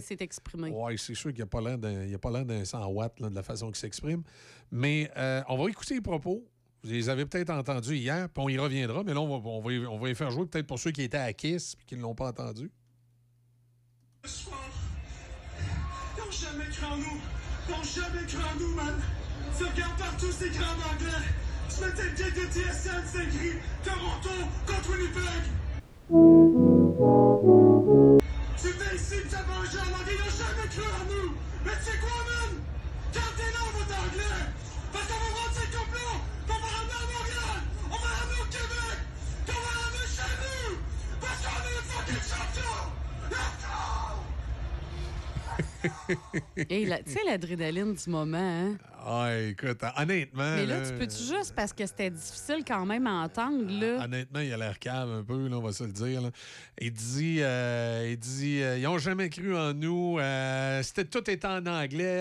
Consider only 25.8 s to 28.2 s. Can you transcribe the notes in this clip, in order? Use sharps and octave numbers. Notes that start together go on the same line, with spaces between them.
E2 B2 A3 E4
F#2 E3 B3
B2 G#3 D4 G#4 B4
A2 G#3 D4 F#4
C#2 C#3 G#3 C#4 G#4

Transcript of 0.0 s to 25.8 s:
il s'est exprimé? Oui, c'est sûr qu'il n'y a pas l'air d'un il a pas l'air d'un 100 watts là, de la façon qu'il s'exprime. Mais euh, on va écouter les propos. Vous les avez peut-être entendus hier, puis on y reviendra, mais là, on va, on va, y- on va les faire jouer peut-être pour ceux qui étaient à Kiss et qui ne l'ont pas entendu. Ils n'ont jamais cru en nous. Ils n'ont jamais cru en nous, man. Tu regardes partout ces grands anglais. Mettais le gate de TSN, c'est écrit Toronto contre Winnipeg.